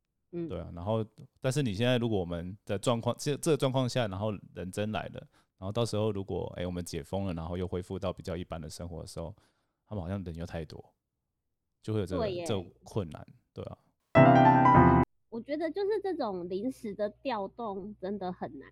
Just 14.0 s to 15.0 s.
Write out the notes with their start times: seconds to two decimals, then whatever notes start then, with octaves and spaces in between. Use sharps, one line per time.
14.15 C3 E3 B3 D4 E5
14.25 F5
14.35 G5
14.45 A5
14.55 G5
14.65 B5
14.74 E2 C3 F3